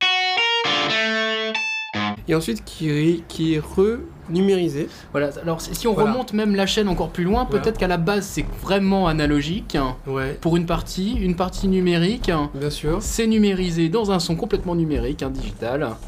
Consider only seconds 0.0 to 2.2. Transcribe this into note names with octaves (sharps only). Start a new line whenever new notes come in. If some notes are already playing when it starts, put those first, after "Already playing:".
F#4
A#4
D3 F4
A3
A5
G#2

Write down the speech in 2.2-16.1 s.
et ensuite qui, est- qui est renumérisée. Voilà. Alors, si on Voilà. remonte même la chaîne encore plus loin, Voilà. peut-être qu'à la base, c'est vraiment analogique. hein, Ouais, Pour une partie, une partie numérique. hein, bien sûr, C'est numérisé dans un son complètement numérique, hein, digital.